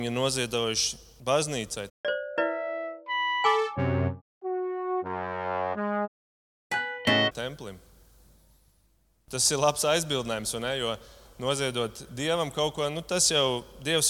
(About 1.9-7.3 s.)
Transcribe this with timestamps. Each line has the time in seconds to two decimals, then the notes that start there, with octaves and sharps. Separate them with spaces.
2.05 C5 D5
2.38 E4 B4 D5 E5
3.08 B5
3.44 A4 G#5 D6
3.77 F#2 C3 C#5
4.44 F#4
5.03 F#2
5.75 G#3
6.71 B4 G#5 F#6
7.07 A2 C#3 F#4 D#5 E5 A6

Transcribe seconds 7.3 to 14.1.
templim. Tas ir labs aizbildinājums, ne? jo noziedot dievam kaut ko, nu, tas jau dievs